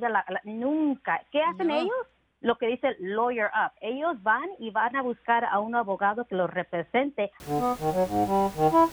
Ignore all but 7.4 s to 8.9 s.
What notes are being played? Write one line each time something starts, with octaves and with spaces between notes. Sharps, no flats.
D3
B3
D#3
F#3
G#2
G3
D#3
E4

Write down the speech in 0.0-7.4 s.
a la... a la-". Nunca. ¿Qué hacen No. ellos? Lo que dice lawyer up. Ellos van y van a buscar a un abogado que los represente